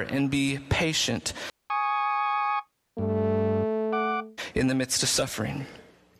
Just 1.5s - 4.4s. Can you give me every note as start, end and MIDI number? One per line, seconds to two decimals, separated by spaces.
1.70 2.59 80
1.70 2.59 85
1.70 2.59 87
2.98 3.63 43
2.98 4.34 57
3.93 4.20 78
3.93 4.20 86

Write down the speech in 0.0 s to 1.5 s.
and be patient